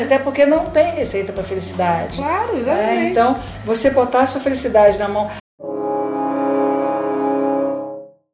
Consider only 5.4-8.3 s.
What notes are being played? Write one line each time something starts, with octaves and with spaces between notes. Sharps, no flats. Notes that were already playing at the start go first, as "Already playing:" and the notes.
G#2 C#3 E3 C#4 C#5